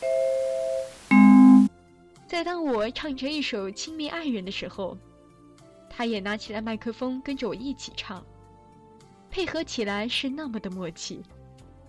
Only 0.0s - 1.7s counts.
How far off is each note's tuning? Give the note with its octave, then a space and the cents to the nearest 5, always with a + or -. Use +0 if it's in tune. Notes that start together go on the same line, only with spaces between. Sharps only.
C5 +25 E5 -5
G#3 -15 C4 -20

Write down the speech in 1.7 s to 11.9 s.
在当我唱着一首《亲密爱人》的时候，他也拿起了麦克风跟着我一起唱，配合起来是那么的默契。